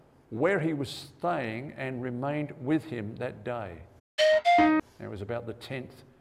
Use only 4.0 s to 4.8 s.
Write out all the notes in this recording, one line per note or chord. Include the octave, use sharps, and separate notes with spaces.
D#5
F5
D#4